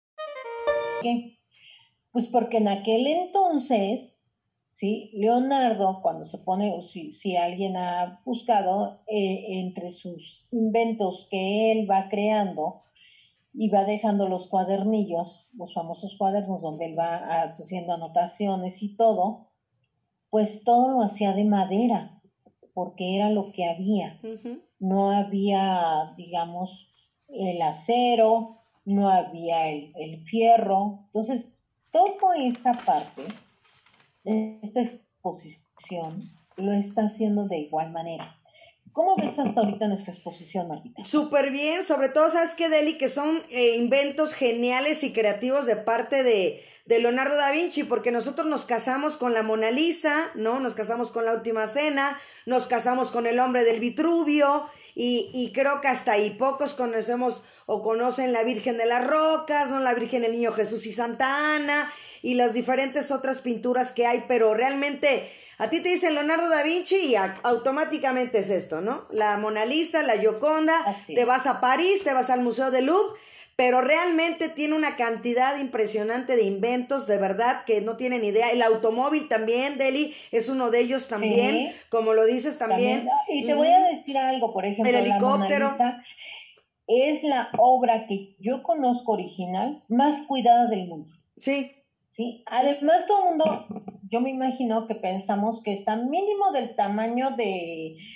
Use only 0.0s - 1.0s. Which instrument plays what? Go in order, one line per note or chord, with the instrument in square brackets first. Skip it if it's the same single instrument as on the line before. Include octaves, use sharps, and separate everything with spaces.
[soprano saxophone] D#5
D5
C5
A#4
[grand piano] D5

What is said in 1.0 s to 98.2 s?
qué? Pues porque en aquel entonces, ¿sí? Leonardo, cuando se pone, o si, si alguien ha buscado, eh, entre sus inventos que él va creando, y va dejando los cuadernillos, los famosos cuadernos donde él va haciendo anotaciones y todo, pues todo lo hacía de madera, porque era lo que había. No había, digamos, el acero, no había el, el fierro. Entonces, toda esa parte esta exposición lo está haciendo de igual manera. ¿Cómo ves hasta ahorita nuestra exposición, Martita? Súper bien, sobre todo, ¿sabes qué, Deli? Que son eh, inventos geniales y creativos de parte de, de Leonardo da Vinci, porque nosotros nos casamos con la Mona Lisa, ¿no? Nos casamos con la Última Cena, nos casamos con el hombre del Vitruvio, y, y creo que hasta ahí pocos conocemos o conocen la Virgen de las Rocas, ¿no? La Virgen del Niño Jesús y Santa Ana, y las diferentes otras pinturas que hay, pero realmente a ti te dicen Leonardo da Vinci y automáticamente es esto, ¿no? La Mona Lisa, la Gioconda, Así te vas a París, te vas al Museo del Louvre, pero realmente tiene una cantidad impresionante de inventos, de verdad, que no tienen idea. El automóvil también, Deli, es uno de ellos también, Sí. como lo dices también. Y te voy a decir algo, por ejemplo, El la Mona helicóptero. Lisa es la obra que yo conozco original más cuidada del mundo. Sí, ¿sí? Además, todo el mundo, yo me imagino que pensamos que está mínimo del tamaño de,